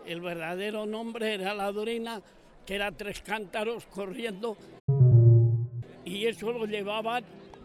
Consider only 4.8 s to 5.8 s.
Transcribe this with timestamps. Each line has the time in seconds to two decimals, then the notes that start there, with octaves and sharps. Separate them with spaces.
4.88 C#3
5.00 B2
5.11 A#2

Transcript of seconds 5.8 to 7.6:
y eso lo llevaban